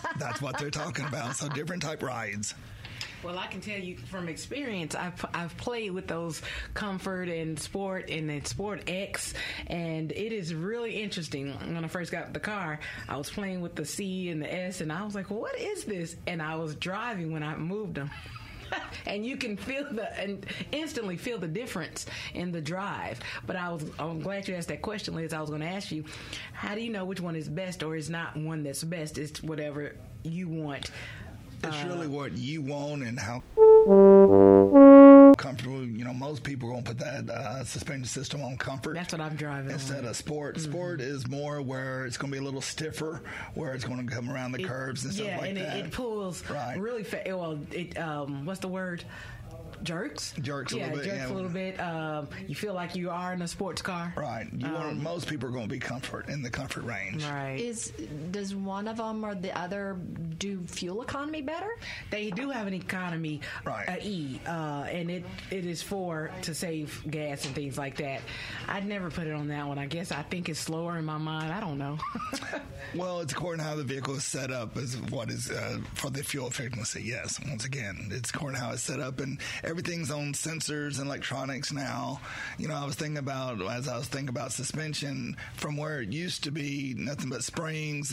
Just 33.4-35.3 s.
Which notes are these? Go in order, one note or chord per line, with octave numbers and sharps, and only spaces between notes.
A4
G3
G2
C#4